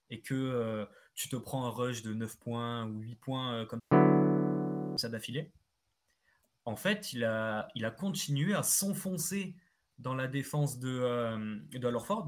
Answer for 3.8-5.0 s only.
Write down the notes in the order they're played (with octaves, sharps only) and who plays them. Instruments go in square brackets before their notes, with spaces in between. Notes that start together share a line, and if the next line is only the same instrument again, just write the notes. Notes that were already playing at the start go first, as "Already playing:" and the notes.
[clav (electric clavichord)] D3 F#3 B3 E4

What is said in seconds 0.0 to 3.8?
et que euh, tu te prends un rush de 9 points ou 8 points comme